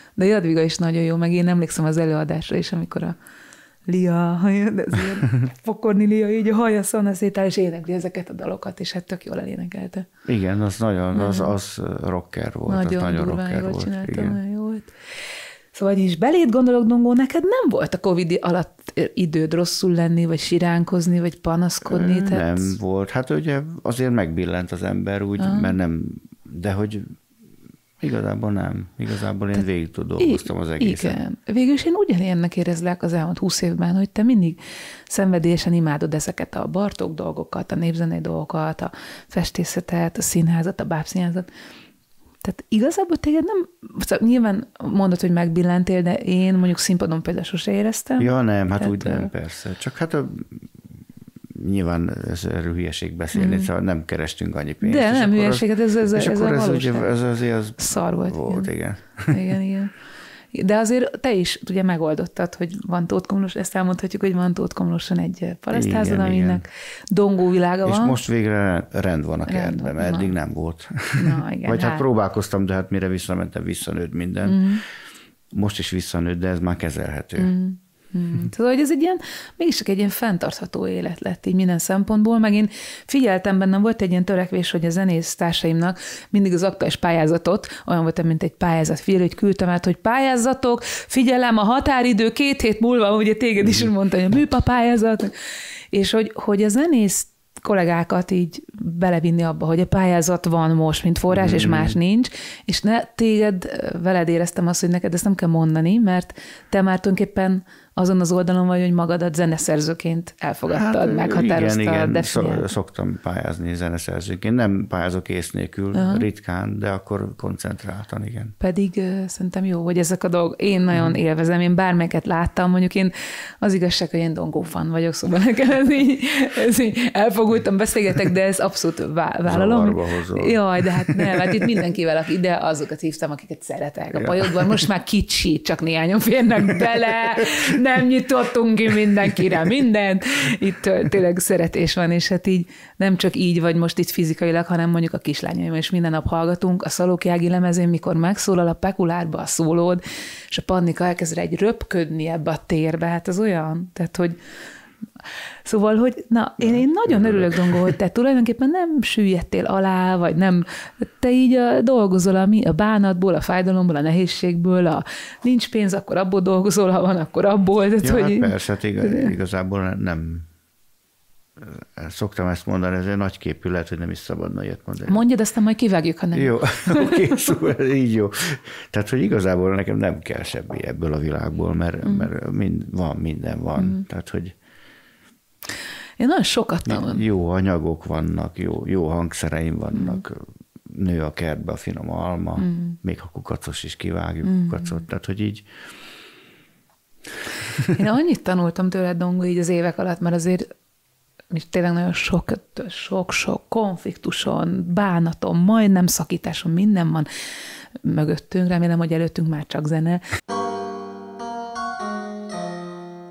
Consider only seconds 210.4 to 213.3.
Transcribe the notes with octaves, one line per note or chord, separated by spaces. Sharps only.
G2 A#3 G5 B5 C#6
A#3
F5 F#5 C#6
G#3 F#4
F3 D#5 E5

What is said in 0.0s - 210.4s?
De Jadviga is nagyon jó, meg én emlékszem az előadásra is, amikor a Lia, de ez ilyen pokorni Lia, így a haja szanaszétál, és énekli ezeket a dalokat, és hát tök jól elénekelte. Igen, az nagyon, az, az rocker volt. Nagyon, az nagyon rocker jól volt. csinálta, igen. nagyon jó volt. Szóval is beléd gondolok, Dongó, neked nem volt a Covid alatt időd rosszul lenni, vagy siránkozni, vagy panaszkodni? Tehát... Nem volt. Hát ugye azért megbillent az ember úgy, Aha. mert nem, de hogy igazából nem. Igazából én végig dolgoztam az egészet. Igen. Végül is én ugyanilyennek érezlek az elmúlt húsz évben, hogy te mindig szenvedélyesen imádod ezeket a Bartók dolgokat, a népzenei dolgokat, a festészetet, a színházat, a bábszínházat. Tehát igazából téged nem, szóval nyilván mondod, hogy megbillentél, de én mondjuk színpadon például sose éreztem. Ja, nem, hát Tehát, úgy nem, persze. Csak hát a, nyilván ez hülyeség beszélni, mm. szóval nem kerestünk annyi pénzt. De és nem hülyeség, hát ez- ez- és ez akkor ez, ugye, ez azért az Szar volt, Volt, igen. igen. Igen, igen. De azért te is ugye megoldottad, hogy van Tóth Komlós, ezt elmondhatjuk, hogy van Tóth Komlóson egy parasztházad, aminek dongó világa És van. most végre rend van a Rend kertben, mert eddig nem volt. Na, igen, Vagy hát hát. próbálkoztam, de hát mire visszamentem, visszanőtt minden. Mhm. Most is visszanőtt, de ez már kezelhető. Mm. Tudod, hogy ez egy ilyen, mégiscsak egy ilyen fenntartható élet lett így minden szempontból, meg én figyeltem bennem, volt egy ilyen törekvés, hogy a zenész társaimnak mindig az aktuális pályázatot, olyan voltam, mint egy pályázat fél, hogy küldtem át, hogy pályázatok, figyelem, a határidő két hét múlva, ugye téged is mondta, hogy a műpa pályázat, és hogy, hogy a zenész kollégákat így belevinni abba, hogy a pályázat van most, mint forrás, és más nincs, és ne téged, veled éreztem azt, hogy neked ezt nem kell mondani, mert te már tulajdonképpen azon az oldalon vagy, hogy magadat zeneszerzőként elfogadtad, hát, meghatároztad, igen, igen, szok- szoktam pályázni zeneszerzőként. Nem pályázok ész nélkül, Aha. ritkán, de akkor koncentráltan, igen. Pedig uh, szerintem jó, hogy ezek a dolgok, én nagyon Hmm. élvezem, én bármelyiket láttam, mondjuk én az igazság, hogy én dongó fan vagyok, szóval nekem ez így, ez így elfogultam, beszélgetek, de ez abszolút vá- vállalom. Jaj, de hát nem, hát itt mindenkivel, aki ide, azokat hívtam, akiket szeretek. A Ja. pajodban most már kicsi, csak néhányan férnek bele, nem nyitottunk ki mindenkire mindent. Itt tényleg szeretés van, és hát így nem csak így vagy most itt fizikailag, hanem mondjuk a kislányaim is minden nap hallgatunk. A Szalókjági lemezén, mikor megszólal a pekulárba a szólód, és a Pannika elkezd egy röpködni ebbe a térbe, hát az olyan, tehát hogy Szóval, hogy na, én, én nagyon örülök, Dongó, hogy te tulajdonképpen nem süllyedtél alá, vagy nem, te így a, dolgozol a, mi- a bánatból, a fájdalomból, a nehézségből, a nincs pénz, akkor abból dolgozol, ha van, akkor abból. Tehát, Ja, hogy hát persze, hát igaz, igazából nem szoktam ezt mondani, ez egy nagy képű, lehet, hogy nem is szabadna ilyet mondani. Mondjad, aztán majd kivágjuk, ha nem. Jó, oké, szóval így jó. Tehát, hogy igazából nekem nem kell semmi ebből a világból, mert, Mm. mert mind, van, minden van. Tehát, hogy Én nagyon sokat tanulom. jó anyagok vannak, jó, jó hangszereim vannak, nő a kertbe a finom alma, Mm. még ha kukacos is kivágjuk kukacot. Tehát, hogy így Én annyit tanultam tőled, Dongo, így az évek alatt, mert azért és tényleg nagyon sok, sok, sok konfliktuson, bánaton, majdnem szakításon, minden van mögöttünk, remélem, hogy előttünk már csak zene,